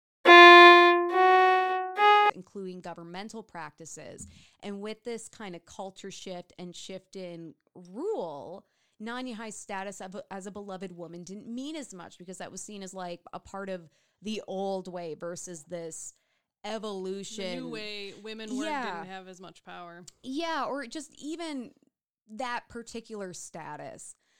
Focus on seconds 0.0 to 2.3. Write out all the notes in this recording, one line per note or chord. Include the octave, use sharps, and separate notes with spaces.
F4
F#4
G#4